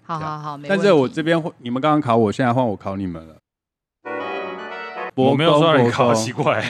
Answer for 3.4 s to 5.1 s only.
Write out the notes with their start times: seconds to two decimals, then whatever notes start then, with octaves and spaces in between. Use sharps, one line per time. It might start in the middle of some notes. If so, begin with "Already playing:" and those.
4.05 A2 D4 F#4 A#4 B4
4.19 G2 C#4 D#5 B5 C#6
4.40 F#3
4.58 A3 D5 F#6
4.70 A#4 E5 F#5
4.96 F#3 F4 A4 B4 C#5 D#5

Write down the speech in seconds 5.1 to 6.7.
我没有说让你考，奇怪。